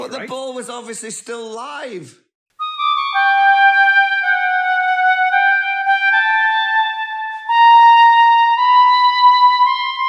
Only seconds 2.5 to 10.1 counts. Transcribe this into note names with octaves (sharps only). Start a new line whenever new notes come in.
D#6
D6
C#6
G5
F#5
G5
G5
A5
A#5
A#5
B5
C6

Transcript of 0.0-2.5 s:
But the right? ball was obviously still live.